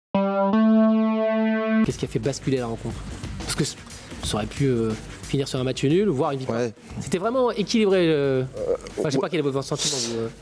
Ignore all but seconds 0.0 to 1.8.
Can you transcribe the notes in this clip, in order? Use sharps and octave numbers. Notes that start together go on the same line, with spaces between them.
G3
A3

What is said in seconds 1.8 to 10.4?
Qu'est-ce qui a fait basculer la rencontre? Parce que ça aurait pu euh, finir sur un match nul, voire une victoire. C'était vraiment équilibré. Euh... Enfin, je sais pas quel est votre sentiment.